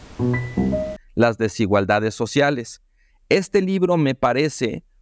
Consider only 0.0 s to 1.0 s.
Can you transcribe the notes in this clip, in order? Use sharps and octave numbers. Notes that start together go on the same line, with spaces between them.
B2
B6
C2
D#5